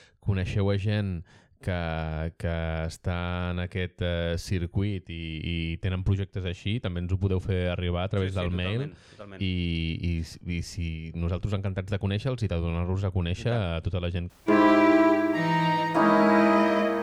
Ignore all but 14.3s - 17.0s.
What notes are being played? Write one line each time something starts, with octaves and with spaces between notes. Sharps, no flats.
G#2 E4 G4
E3 D#4 A#5
G#3 A#3 C#4 D#4 E4 D#5